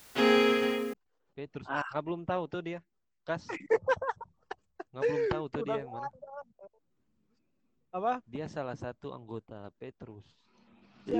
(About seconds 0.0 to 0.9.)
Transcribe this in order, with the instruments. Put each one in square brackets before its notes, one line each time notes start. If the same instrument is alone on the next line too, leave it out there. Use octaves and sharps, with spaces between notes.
[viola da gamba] A#3 C4 G#4